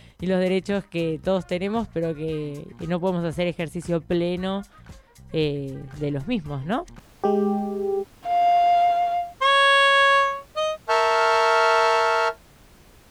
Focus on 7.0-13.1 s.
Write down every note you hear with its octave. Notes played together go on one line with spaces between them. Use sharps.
G#3 G4
F5
C#5
D#5
A#4 E5 A5 C#6 F6 G6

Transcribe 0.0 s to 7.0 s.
y los derechos que todos tenemos, pero que, que no podemos hacer ejercicio pleno eh, de los mismos, ¿no?